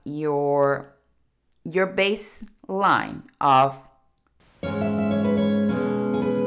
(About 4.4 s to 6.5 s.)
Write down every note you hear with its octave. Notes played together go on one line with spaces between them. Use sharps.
G#2 G#3 C#4 C#5
E5
E5
C#5
B4
C#5
B2 G#3 C#4
G#4
B4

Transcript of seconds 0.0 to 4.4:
your your baseline of